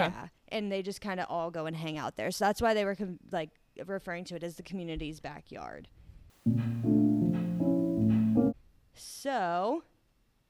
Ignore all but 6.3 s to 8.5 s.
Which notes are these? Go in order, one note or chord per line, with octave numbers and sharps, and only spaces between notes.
A#2
A3 D4 F4
F3
C#4 E4
A2
A#3 C#4